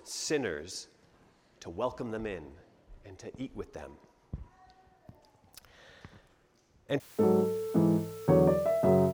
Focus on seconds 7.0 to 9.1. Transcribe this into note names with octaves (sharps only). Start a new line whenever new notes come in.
G#2 F#3 A4
G#2 E3
E2 D3 F#3 C#5
D5
E5
F#2 C#3 F#3 E5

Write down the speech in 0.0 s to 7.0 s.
sinners to welcome them in and to eat with them. And